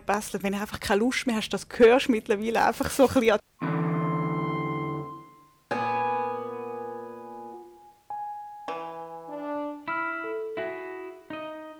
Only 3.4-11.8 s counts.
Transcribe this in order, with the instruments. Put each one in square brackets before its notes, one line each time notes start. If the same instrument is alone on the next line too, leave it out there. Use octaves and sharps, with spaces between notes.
[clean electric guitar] E2 D3 E3 [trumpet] C6
[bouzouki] A#2 B3 [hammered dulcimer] G#5
[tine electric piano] G#5
[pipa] E3
[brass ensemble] D4
[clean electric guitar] E4 [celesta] B5 E6 F6
[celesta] A4
[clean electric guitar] E4 F#4 G#4 [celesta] E5
[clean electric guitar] D#4 D#5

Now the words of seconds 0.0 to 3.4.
basteln. Wenn du einfach keine Lust mehr hast, das hörst mittlerweile einfach so ein bisschen an